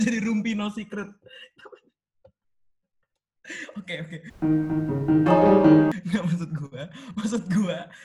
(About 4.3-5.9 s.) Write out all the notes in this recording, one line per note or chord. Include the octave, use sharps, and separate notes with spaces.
D#3
D#3
C#3
D#3
F3 D#4 G#4 C#5
G#3
G3
D#3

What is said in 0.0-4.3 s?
jadi rumpi no secret? Oke oke,